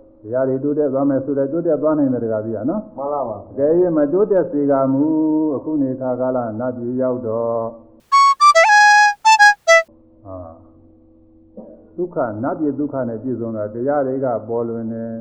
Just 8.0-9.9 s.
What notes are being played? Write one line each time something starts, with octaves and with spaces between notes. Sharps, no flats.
C#6
D6
E5
A5
G#5
A5
G#5
E5